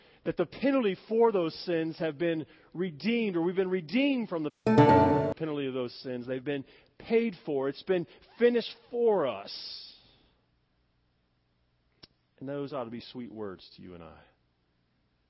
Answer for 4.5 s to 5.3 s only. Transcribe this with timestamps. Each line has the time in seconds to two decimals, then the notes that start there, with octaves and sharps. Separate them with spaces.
4.66 A3
4.78 D3
4.89 F#2